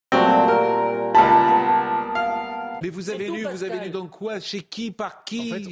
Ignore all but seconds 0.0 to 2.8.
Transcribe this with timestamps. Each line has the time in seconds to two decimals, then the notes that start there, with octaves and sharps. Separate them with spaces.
0.12 A#2 F#3 G3 A3 C4
0.48 A#4 A#5
1.15 C#2 A#2 A5 B5
1.48 B3 A#4
2.15 F5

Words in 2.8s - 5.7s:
Mais vous avez lu, vous avez lu dans quoi, chez qui, par qui?